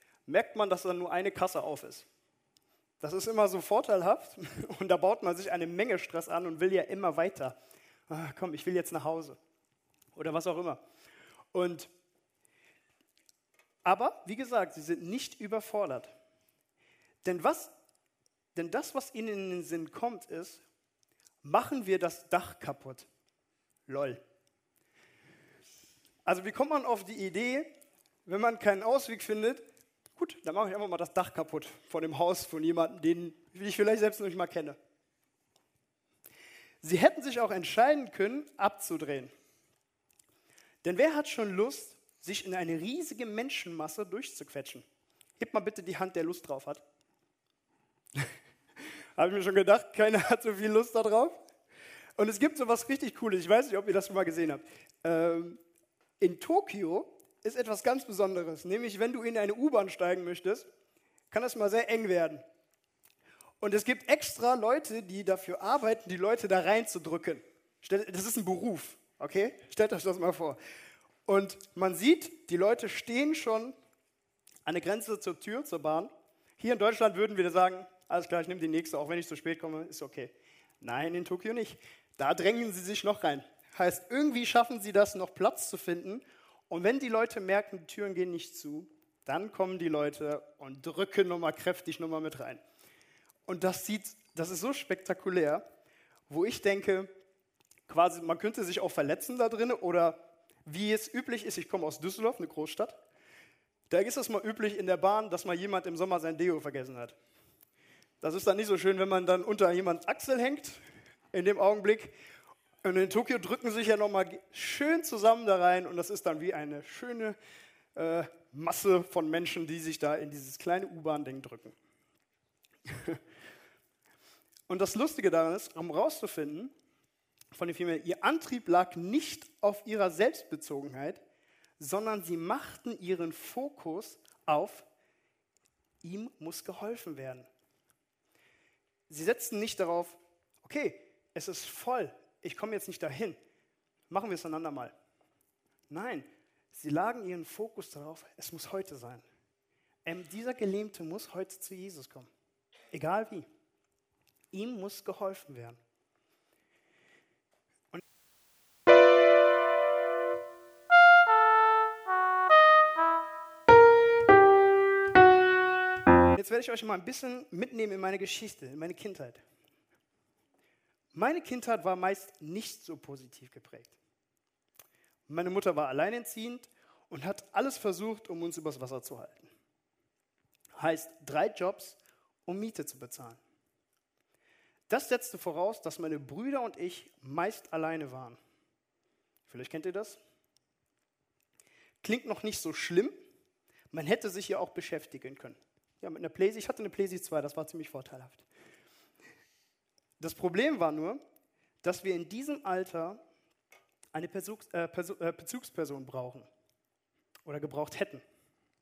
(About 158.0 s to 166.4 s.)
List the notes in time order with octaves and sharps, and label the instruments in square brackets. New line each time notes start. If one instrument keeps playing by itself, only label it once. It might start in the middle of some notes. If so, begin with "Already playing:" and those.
[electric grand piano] F4 B4 D5 E5
[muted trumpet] F5
A4
F#4
D#5
E4
[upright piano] A#4
G4
F#4
F2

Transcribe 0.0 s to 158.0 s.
merkt man, dass dann nur eine Kasse auf ist. Das ist immer so vorteilhaft und da baut man sich eine Menge Stress an und will ja immer weiter. Ah, komm, ich will jetzt nach Hause oder was auch immer. Und aber wie gesagt, sie sind nicht überfordert. Denn was denn das, was ihnen in den Sinn kommt, ist, machen wir das Dach kaputt. Lol. Also wie kommt man auf die Idee, wenn man keinen Ausweg findet, gut, dann mache ich einfach mal das Dach kaputt von dem Haus von jemandem, den ich vielleicht selbst noch nicht mal kenne. Sie hätten sich auch entscheiden können, abzudrehen. Denn wer hat schon Lust, sich in eine riesige Menschenmasse durchzuquetschen? Hebt mal bitte die Hand, der Lust drauf hat. Habe ich mir schon gedacht, keiner hat so viel Lust darauf. Und es gibt so was richtig Cooles, ich weiß nicht, ob ihr das schon mal gesehen habt. Ähm, in Tokio ist etwas ganz Besonderes, nämlich wenn du in eine U-Bahn steigen möchtest, kann das mal sehr eng werden. Und es gibt extra Leute, die dafür arbeiten, die Leute da reinzudrücken. Das ist ein Beruf, okay? Stellt euch das mal vor. Und man sieht, die Leute stehen schon an der Grenze zur Tür, zur Bahn. Hier in Deutschland würden wir sagen, alles klar, ich nehme die nächste, auch wenn ich zu spät komme, ist okay. Nein, in Tokio nicht. Da drängen sie sich noch rein. Heißt, irgendwie schaffen sie das, noch Platz zu finden. Und wenn die Leute merken, die Türen gehen nicht zu, dann kommen die Leute und drücken nochmal kräftig nochmal mit rein. Und das sieht, das ist so spektakulär, wo ich denke, quasi, man könnte sich auch verletzen da drin oder wie es üblich ist, ich komme aus Düsseldorf, eine Großstadt, da ist es mal üblich in der Bahn, dass mal jemand im Sommer sein Deo vergessen hat. Das ist dann nicht so schön, wenn man dann unter jemands Achsel hängt in dem Augenblick Und in Tokio drücken sich ja nochmal schön zusammen da rein und das ist dann wie eine schöne äh, Masse von Menschen, die sich da in dieses kleine U-Bahn-Ding drücken. und das Lustige daran ist, um rauszufinden, von den Firmen, ihr Antrieb lag nicht auf ihrer Selbstbezogenheit, sondern sie machten ihren Fokus auf, ihm muss geholfen werden. Sie setzten nicht darauf, okay, es ist voll, ich komme jetzt nicht dahin, machen wir es einander mal. Nein, sie lagen ihren Fokus darauf, es muss heute sein. Ähm, dieser Gelähmte muss heute zu Jesus kommen, egal wie. Ihm muss geholfen werden. Und